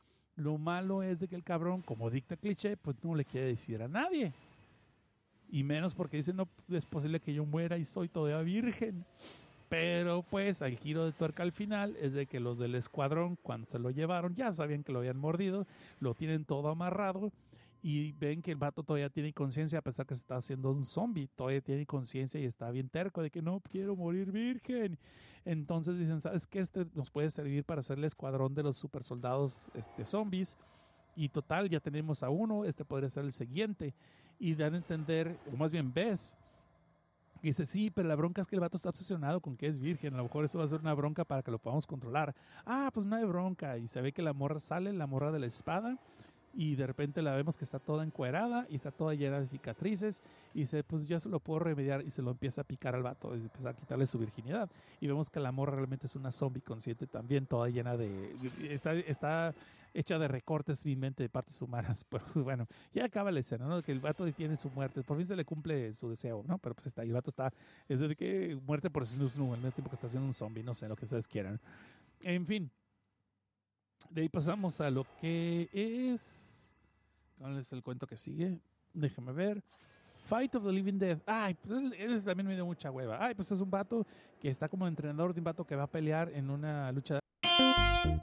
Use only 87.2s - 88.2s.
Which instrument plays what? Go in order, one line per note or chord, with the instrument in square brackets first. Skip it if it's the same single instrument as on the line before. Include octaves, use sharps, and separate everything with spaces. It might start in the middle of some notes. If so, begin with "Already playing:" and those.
[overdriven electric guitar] F4
[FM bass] C4
G1
D#2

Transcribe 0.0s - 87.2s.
Lo malo es de que el cabrón, como dicta cliché, pues no le quiere decir a nadie. Y menos porque dice, no es posible que yo muera y soy todavía virgen. Pero pues al giro de tuerca al final es de que los del escuadrón, cuando se lo llevaron, ya sabían que lo habían mordido, lo tienen todo amarrado y ven que el vato todavía tiene conciencia a pesar que se está haciendo un zombie, todavía tiene conciencia y está bien terco de que no quiero morir virgen. Entonces dicen, ¿sabes qué? Este nos puede servir para hacer el escuadrón de los super soldados este, zombies. Y total, ya tenemos a uno, este podría ser el siguiente. Y dan a entender, o más bien ves, y dice, sí, pero la bronca es que el vato está obsesionado con que es virgen. A lo mejor eso va a ser una bronca para que lo podamos controlar. Ah, pues no hay bronca. Y se ve que la morra sale, la morra de la espada. Y de repente la vemos que está toda encuerada y está toda llena de cicatrices. Y dice, pues ya se lo puedo remediar. Y se lo empieza a picar al vato. Y empieza a quitarle su virginidad. Y vemos que la morra realmente es una zombie consciente también, toda llena de. Está, está hecha de recortes vilmente de partes humanas. Pero bueno, ya acaba la escena, ¿no? Que el vato tiene su muerte. Por fin se le cumple su deseo, ¿no? Pero pues está ahí. El vato está. Es de que muerte por snoo snoo, al mismo tiempo que está haciendo un zombie. No sé, lo que ustedes quieran. En fin. De ahí pasamos a lo que es. ¿Cuál es el cuento que sigue? Déjame ver. Fight of the Living Dead. Ay, pues ese también me dio mucha hueva. Ay, pues es un vato que está como entrenador de un vato que va a pelear en una lucha de